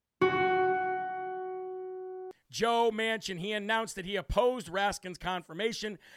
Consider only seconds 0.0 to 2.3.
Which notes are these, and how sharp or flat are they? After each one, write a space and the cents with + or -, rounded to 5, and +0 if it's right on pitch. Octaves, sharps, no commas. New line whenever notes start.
F#4 +10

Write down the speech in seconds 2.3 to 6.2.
Joe Manchin. He announced that he opposed Raskin's confirmation,